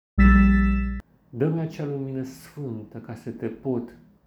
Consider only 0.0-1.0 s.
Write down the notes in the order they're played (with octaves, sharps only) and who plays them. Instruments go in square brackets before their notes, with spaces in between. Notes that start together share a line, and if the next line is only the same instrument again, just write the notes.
[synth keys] A#1 G3 E6 A6 B6 E7